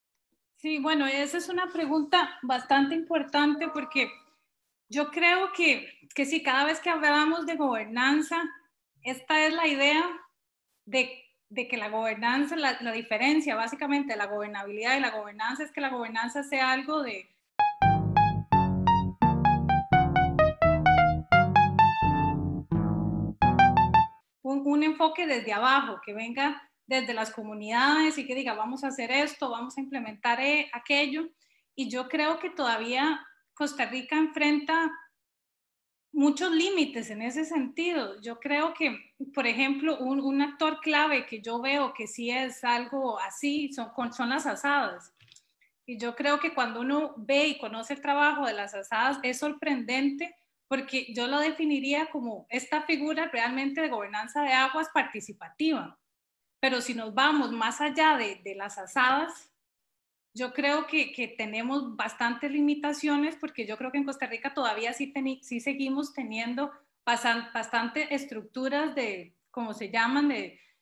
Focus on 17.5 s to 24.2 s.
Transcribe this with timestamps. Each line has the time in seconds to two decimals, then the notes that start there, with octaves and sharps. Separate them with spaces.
17.59 G#5
17.82 A1 G#2 D#3 F#3 G5
18.17 G#5
18.52 G#1 F#2 C#3 F#3 A5
18.87 A#5
19.22 D#2 D3 F3 A#3 A5
19.45 G#5
19.69 G5
19.92 E1 D#2 C#3 F3 F#5
20.16 F#5
20.39 D#5
20.62 E1 D#2 D#3 E5
20.86 F#5
20.98 F5
21.32 G2 D3 F#3 F5
21.56 G#5
21.79 A5
22.02 F#1 F2 D3
22.72 A1 G#2 E3
23.42 E2 B2 F#3 G#5
23.59 G5
23.77 A5
23.94 A5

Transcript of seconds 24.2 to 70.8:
un, enfoque desde abajo, que venga desde las comunidades y que diga, vamos a hacer esto, vamos a implementar eh, aquello. Y yo creo que todavía Costa Rica enfrenta muchos límites en ese sentido. Yo creo que, por ejemplo, un, un, actor clave que yo veo que sí es algo así son, son las asadas. Y yo creo que cuando uno ve y conoce el trabajo de las asadas es sorprendente porque yo lo definiría como esta figura realmente de gobernanza de aguas participativa. Pero si nos vamos más allá de, de las asadas, yo creo que, que, tenemos bastantes limitaciones porque yo creo que en Costa Rica todavía sí, sí seguimos teniendo bastante, bastante, estructuras de, como se llaman, de,